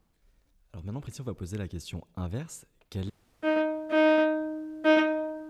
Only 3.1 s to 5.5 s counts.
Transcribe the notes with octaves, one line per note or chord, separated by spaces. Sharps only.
D#4
D#4
D#4